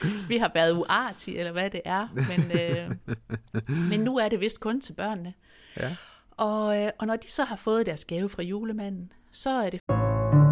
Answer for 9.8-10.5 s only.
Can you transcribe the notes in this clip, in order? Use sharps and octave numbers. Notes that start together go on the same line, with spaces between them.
A1 C#5
D3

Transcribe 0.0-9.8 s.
vi har været uartige, eller hvad det er. Men, øh, men nu er det vist kun til børnene. Ja. Og, øh, og når de så har fået deres gave fra julemanden, så er det